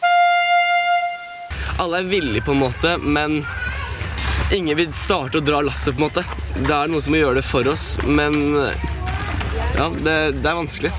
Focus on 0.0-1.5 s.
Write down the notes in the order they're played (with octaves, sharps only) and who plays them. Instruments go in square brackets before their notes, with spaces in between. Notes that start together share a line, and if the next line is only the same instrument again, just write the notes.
[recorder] F5